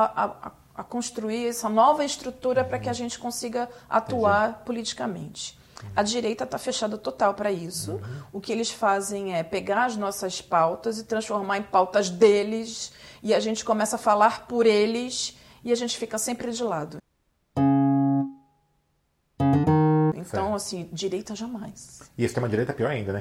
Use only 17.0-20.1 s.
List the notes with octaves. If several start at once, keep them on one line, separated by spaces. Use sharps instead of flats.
C#3
C#3
D3
D#3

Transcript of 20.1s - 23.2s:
Então, Certo. assim, direita jamais. E extrema-direita é pior ainda, né?